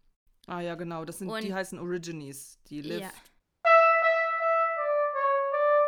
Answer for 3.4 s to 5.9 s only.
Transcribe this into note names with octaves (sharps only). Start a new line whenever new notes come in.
E5
E5
E5
D5
C#5
D5